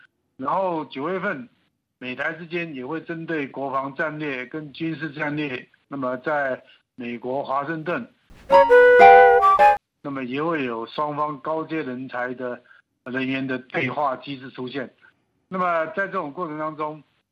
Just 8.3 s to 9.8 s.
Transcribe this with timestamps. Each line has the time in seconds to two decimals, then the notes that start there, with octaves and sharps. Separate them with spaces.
8.50 C#4 C#5 A#5 B5
8.69 B4
8.99 G#4 F5 G5
9.41 D6
9.59 A4 C5 D5 G#5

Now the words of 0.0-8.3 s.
然后九月份美台之间也会针对国防战略跟军事战略，那么在美国华盛顿，